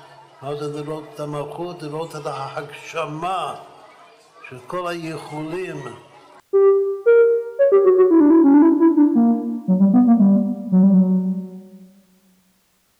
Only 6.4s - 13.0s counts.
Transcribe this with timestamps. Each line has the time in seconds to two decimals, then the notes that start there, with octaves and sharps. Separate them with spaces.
6.53 G4
7.06 A#4
7.59 C#5
7.72 G4
7.85 F#4
7.97 F#4
8.10 E4
8.20 D4
8.30 E4
8.44 C#4
8.54 D4
8.62 E4
8.80 E4
8.97 D4
9.15 A#3
9.68 F#3
9.80 G3
9.93 B3
10.07 A#3
10.20 G3
10.72 F#3
10.83 G3
10.94 F#3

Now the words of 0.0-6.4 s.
מה זה לראות את המלכות? לראות את ההגשמה של כל הייחולים